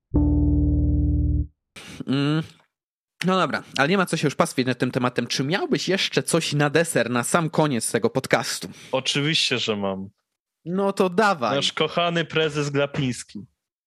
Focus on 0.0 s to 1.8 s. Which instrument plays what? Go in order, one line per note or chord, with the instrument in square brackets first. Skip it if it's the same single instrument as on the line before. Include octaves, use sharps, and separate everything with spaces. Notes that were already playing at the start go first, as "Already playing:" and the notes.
[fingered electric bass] A#1 D#2 D4